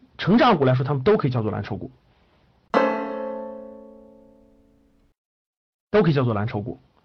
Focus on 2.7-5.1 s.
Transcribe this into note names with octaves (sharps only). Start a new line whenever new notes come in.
A3 C#4 C5